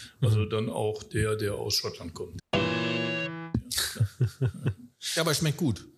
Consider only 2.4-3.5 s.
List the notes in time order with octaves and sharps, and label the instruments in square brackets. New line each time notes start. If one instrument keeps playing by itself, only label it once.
[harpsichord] G2 [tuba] A#2 [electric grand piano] E3 [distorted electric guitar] C#5 C6